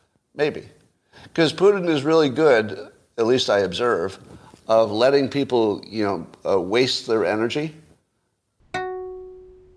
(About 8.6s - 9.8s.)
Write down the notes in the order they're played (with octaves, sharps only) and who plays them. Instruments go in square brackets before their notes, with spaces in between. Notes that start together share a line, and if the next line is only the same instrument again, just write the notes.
[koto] F#4